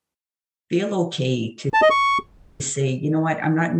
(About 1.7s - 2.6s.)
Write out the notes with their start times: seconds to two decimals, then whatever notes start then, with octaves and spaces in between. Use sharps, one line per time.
1.74 A5
1.82 D#5
1.90 C#6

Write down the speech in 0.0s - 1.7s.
feel okay to